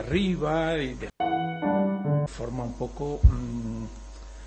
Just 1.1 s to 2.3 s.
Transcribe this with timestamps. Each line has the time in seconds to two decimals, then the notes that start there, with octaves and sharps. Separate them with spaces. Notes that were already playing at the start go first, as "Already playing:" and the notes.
1.20 E3 F#5
1.62 G3 D4
2.05 D3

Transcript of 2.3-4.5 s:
forma un poco mm,